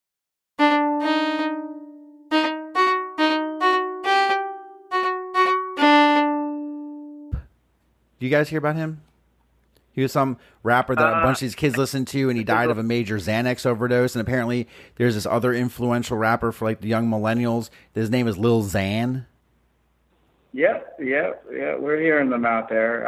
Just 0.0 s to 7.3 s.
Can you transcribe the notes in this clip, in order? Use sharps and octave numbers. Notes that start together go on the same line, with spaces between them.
D4
D#4
D#4
F#4
D#4
F#4
G4
F#4
F#4
D4